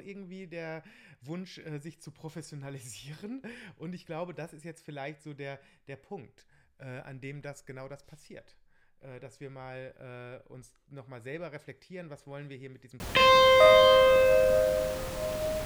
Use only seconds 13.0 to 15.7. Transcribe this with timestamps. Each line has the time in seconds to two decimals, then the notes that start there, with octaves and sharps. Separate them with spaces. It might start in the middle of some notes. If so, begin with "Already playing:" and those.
13.17 C5
13.60 D#5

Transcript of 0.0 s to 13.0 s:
irgendwie der Wunsch, äh, sich zu professionalisieren. Und ich glaube, das ist jetzt vielleicht so der, der Punkt, äh, an dem das genau das passiert. Äh, dass wir mal äh, uns nochmal selber reflektieren, was wollen wir hier mit diesem